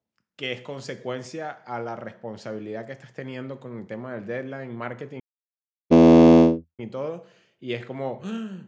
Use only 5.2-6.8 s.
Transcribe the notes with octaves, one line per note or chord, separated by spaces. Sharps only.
E2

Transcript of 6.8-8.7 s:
y todo? Y es como, ¡Ah!